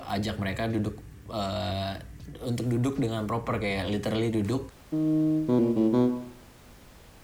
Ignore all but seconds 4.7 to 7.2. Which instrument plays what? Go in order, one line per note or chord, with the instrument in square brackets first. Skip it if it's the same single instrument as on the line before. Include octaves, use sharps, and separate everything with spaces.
[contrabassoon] D#3
B2
A#2
A2
B2